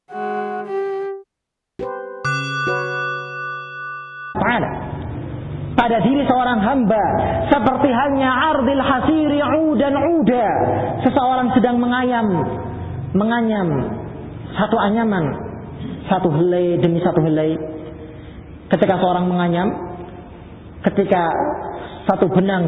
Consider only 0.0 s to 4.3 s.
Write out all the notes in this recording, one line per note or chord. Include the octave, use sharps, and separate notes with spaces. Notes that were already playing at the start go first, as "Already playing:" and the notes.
G#3 F#4
G4
G4 B4 C5
C#3 D6 F#6
F#4 B4 C#5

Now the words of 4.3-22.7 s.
wa taala pada diri seorang hamba seperti halnya ardil hasiri udan uda seseorang sedang mengayam menganyam satu anyaman satu helai demi satu helai ketika seorang menganyam ketika satu benang